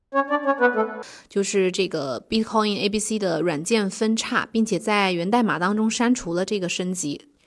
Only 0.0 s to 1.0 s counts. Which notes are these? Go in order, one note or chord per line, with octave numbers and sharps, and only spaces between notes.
C#4 C#5
D4 D5
C#4 C#5
B3 B4
A3 A4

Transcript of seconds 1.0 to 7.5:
就是这个 Bitcoin ABC 的软件分叉，并且在源代码当中删除了这个升级，